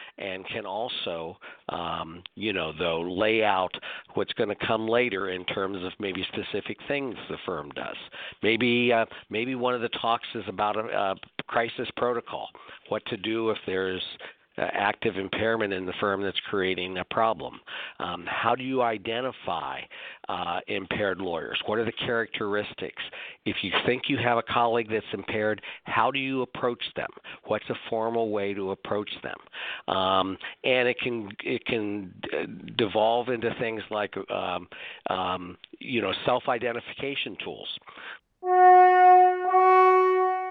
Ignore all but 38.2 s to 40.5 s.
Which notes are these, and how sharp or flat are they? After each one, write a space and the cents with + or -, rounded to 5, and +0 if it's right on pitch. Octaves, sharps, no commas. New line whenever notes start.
F#4 -25
F#4 +10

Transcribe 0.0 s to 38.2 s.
and can also, um, you know, though lay out what's going to come later in terms of maybe specific things the firm does. Maybe uh, maybe one of the talks is about a, a crisis protocol, what to do if there's active impairment in the firm that's creating a problem? Um, how do you identify uh, impaired lawyers? What are the characteristics? If you think you have a colleague that's impaired, how do you approach them? What's a formal way to approach them? Um, and it can it can devolve into things like um, um, you know self-identification tools.